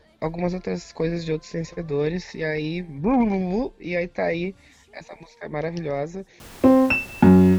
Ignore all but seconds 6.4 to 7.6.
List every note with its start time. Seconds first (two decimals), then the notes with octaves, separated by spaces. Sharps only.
6.64 C4
6.90 E7
7.23 F#2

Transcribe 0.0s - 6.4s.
algumas outras coisas de outros vencedores. E aí, e aí tá aí. Essa música é maravilhosa.